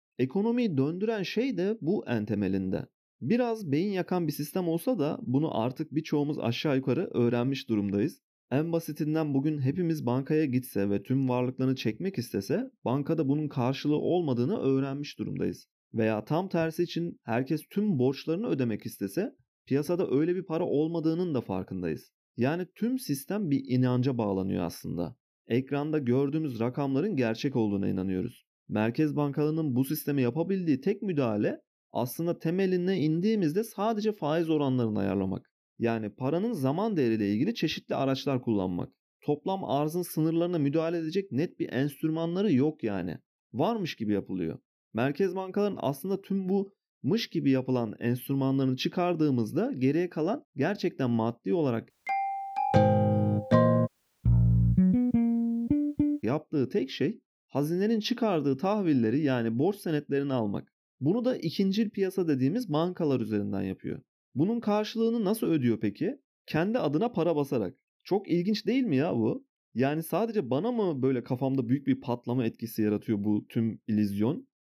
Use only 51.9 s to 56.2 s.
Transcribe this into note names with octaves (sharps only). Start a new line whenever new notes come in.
G5 C7
G5 G#5
G#2 B2 D#3 C5 G5
A#2 E3 A#3 C5 D#5 C6
A#1
F#3
B3
A#3
D4
D4